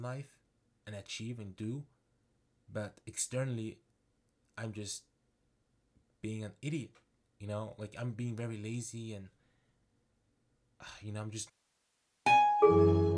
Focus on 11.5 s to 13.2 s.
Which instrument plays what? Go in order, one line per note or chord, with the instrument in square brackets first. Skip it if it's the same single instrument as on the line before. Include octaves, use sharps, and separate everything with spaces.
[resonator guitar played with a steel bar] G#5
[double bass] F#2 E3 [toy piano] G#4